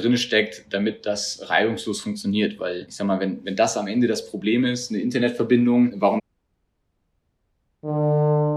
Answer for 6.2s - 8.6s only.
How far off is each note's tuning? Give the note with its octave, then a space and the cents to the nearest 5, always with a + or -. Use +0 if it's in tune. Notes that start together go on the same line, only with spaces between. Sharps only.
D3 +35